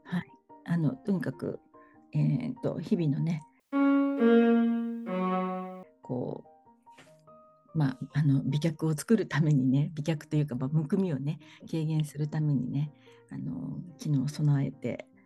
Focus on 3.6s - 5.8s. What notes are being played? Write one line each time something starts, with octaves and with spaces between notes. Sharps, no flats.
C#4
A#3
F#3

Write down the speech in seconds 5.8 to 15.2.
こうまあ、あの美脚を作るためにね 美脚というか、まあ、むくみをね軽減するためにねあの機能を備えて